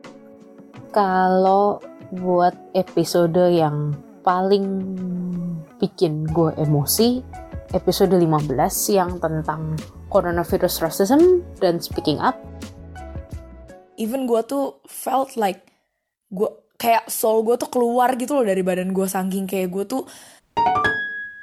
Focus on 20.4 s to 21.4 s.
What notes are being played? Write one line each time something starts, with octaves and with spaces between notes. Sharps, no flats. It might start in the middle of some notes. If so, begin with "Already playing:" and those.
A#5
F#5
D6
G#6